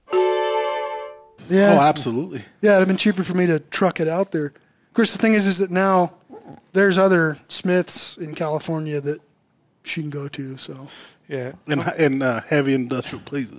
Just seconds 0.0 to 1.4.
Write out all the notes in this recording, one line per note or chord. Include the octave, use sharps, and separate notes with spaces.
F#4 A4 C5 D5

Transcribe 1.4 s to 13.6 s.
Yeah, Oh, absolutely. yeah, it'd have been cheaper for me to truck it out there. Of course, the thing is, is that now there's other Smiths in California that she can go to. So Yeah. and in uh, heavy industrial places.